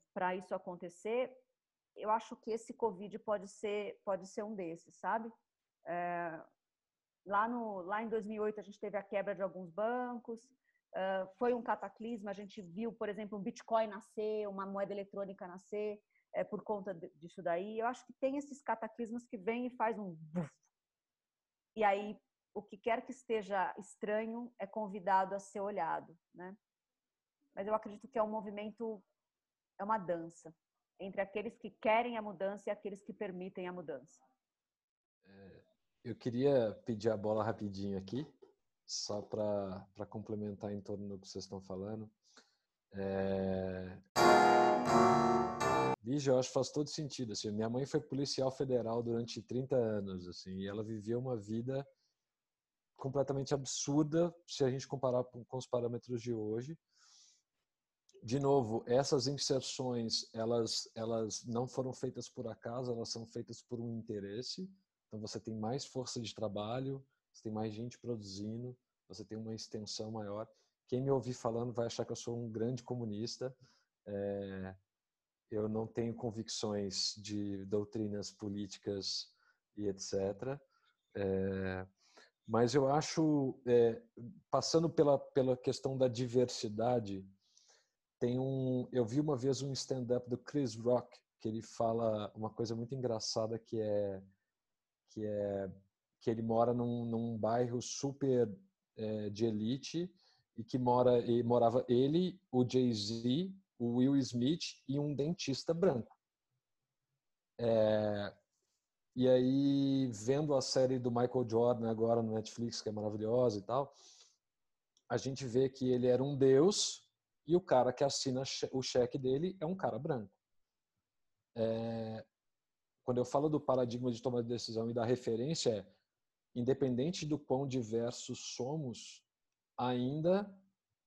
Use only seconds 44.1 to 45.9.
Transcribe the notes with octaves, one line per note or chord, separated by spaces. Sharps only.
B2 F#3 G#3 D#4 F4 A#4
D2 A#2 F#3
C2 D4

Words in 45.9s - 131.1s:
Lígia, eu acho que faz todo sentido. Assim, minha mãe foi policial federal durante 30 anos, assim, e ela vivia uma vida completamente absurda se a gente comparar com os parâmetros de hoje. De novo, essas inserções, elas, elas não foram feitas por acaso, elas são feitas por um interesse. Então, você tem mais força de trabalho, você tem mais gente produzindo, você tem uma extensão maior. Quem me ouvir falando vai achar que eu sou um grande comunista, é, eu não tenho convicções de doutrinas políticas e etc. É, mas eu acho, é, passando pela, pela questão da diversidade, tem um, eu vi uma vez um stand-up do Chris Rock que ele fala uma coisa muito engraçada que é que é que ele mora num, num bairro super é, de elite e que mora e morava ele, o Jay Z, o Will Smith e um dentista branco. É, e aí, vendo a série do Michael Jordan agora no Netflix, que é maravilhosa e tal, a gente vê que ele era um deus e o cara que assina o cheque dele é um cara branco. É, quando eu falo do paradigma de tomada de decisão e da referência, é, independente do quão diversos somos, ainda